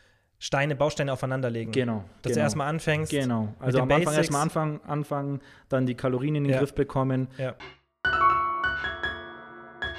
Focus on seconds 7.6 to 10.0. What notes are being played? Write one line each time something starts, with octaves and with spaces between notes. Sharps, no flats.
F#6
E6
C#6
E6
F#6
G#6
G#6
G#6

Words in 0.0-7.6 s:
Steine, Bausteine aufeinanderlegen. Genau. Dass genau. du erstmal anfängst. Genau. Also am Anfang erstmal anfangen, anfangen, dann die Kalorien in den ja. Griff bekommen, ja.